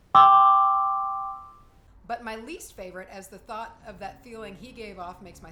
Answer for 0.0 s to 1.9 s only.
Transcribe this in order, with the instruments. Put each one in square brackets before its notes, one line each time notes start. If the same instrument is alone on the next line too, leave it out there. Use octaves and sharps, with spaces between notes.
[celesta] G5 C6 D6 E6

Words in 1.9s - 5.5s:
but my least favorite, as the thought of that feeling he gave off makes my